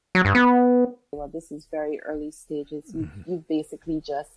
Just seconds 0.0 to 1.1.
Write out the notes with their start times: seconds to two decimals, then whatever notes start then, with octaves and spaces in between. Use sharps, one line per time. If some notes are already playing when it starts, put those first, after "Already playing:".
0.15 F#3
0.25 G2
0.35 B3